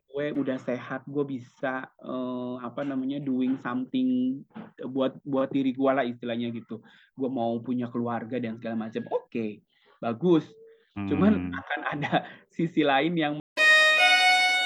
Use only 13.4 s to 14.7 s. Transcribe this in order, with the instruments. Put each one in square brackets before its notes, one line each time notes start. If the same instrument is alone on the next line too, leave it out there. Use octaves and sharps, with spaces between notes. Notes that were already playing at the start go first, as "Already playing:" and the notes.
[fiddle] D#5
F#5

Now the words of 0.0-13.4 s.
gue udah sehat gue bisa uh, apa namanya doing something buat buat diri gue lah istilahnya gitu gue mau punya keluarga dan segala macam oke okay, bagus hmm. cuman akan ada sisi lain yang